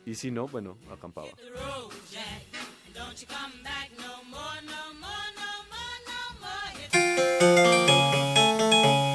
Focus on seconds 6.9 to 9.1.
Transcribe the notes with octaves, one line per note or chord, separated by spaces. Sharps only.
F4 G5
C4
F3 F#5
F5
A#3
G5
C#3 G#5
C#3
A3 G#5
A3
G#5
C#3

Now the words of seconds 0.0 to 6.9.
Y si no, bueno, acampaba.